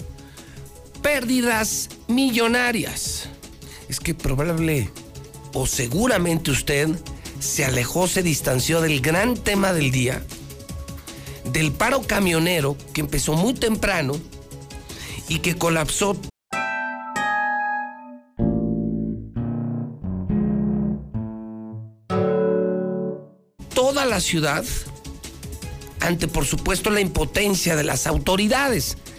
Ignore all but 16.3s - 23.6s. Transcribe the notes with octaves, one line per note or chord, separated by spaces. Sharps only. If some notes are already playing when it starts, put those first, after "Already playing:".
B3 D5 E5 G5 A5
D#5 G#5
A1 A#2
A#2 D3
D1 F#2
C2 D3 F3 G#3
A2
A2 D3 F#3